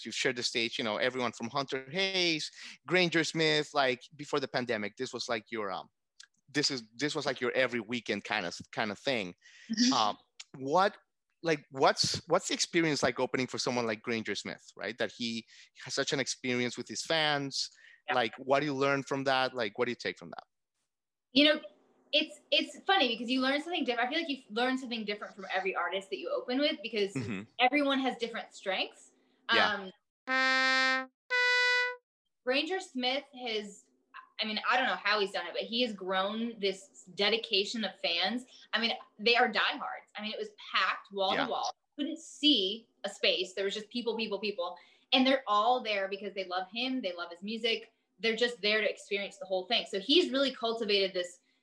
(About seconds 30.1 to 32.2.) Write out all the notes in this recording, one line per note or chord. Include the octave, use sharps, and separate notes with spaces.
C4
B4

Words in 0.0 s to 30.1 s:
You've shared the stage. You know, everyone from Hunter Hayes, Granger Smith. Like before the pandemic, this was like your um, this is this was like your every weekend kind of kind of thing. Mhm. Um, what like what's what's the experience like opening for someone like Granger Smith, right? That he has such an experience with his fans. Yeah. Like, what do you learn from that? Like, what do you take from that? you know it's it's funny because you learn something different i feel like you learn something different from every artist that you open with because Mhm. everyone has different strengths. Yeah. Um,